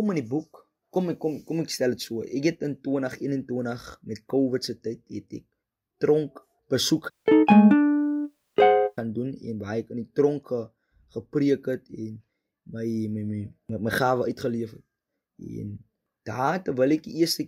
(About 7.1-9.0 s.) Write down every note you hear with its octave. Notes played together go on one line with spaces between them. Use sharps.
D#4 A4
G#3 A3 G#5
D4
G#4 C5 F#5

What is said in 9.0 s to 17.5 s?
gaan doen en baie in die tronke gepreek het en my my my my, my gawe uitgeleef het. En daar terwyl ek die eerste